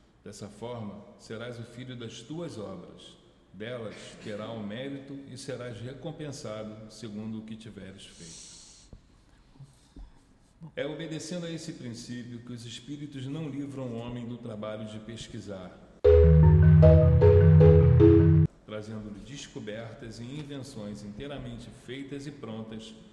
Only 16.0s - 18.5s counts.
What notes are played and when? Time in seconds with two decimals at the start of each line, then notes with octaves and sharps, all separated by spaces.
16.04 D#2 G#4 B4
16.24 D#3
16.43 F#2
16.63 D#3
16.82 E2 B4 D#5
17.02 B2
17.21 F#2 G#4 B4
17.41 D#3
17.60 E2 G#4 B4
17.80 B2
17.99 F#2 E4 G#4
18.19 D#3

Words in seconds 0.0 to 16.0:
Dessa forma, serás o filho das tuas obras. Delas terá o mérito e serás recompensado segundo o que tiveres feito. É obedecendo a esse princípio que os espíritos não livram o homem do trabalho de pesquisar,